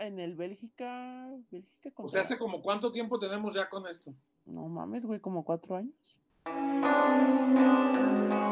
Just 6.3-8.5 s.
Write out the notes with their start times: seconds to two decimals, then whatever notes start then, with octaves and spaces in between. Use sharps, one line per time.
6.45 E3 C#4
6.82 G#3 B3 C4 D4
7.20 E3 C#4
7.56 G#3 B3 D4
7.93 B2 G#3
8.31 G#3 C#4 F#4